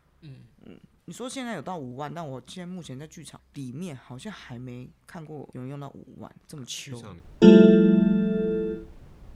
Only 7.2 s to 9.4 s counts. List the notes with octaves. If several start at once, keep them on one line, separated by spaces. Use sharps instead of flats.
F3 G3 A3 E4 A4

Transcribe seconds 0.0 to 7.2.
嗯嗯，你说现在有到五万，但我现在目前在剧场里面好像还没看过有人用到五万这么秋。